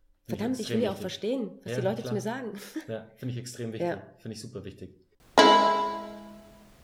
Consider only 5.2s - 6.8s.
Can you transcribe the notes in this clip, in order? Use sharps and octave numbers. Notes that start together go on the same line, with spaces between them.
G#3 E4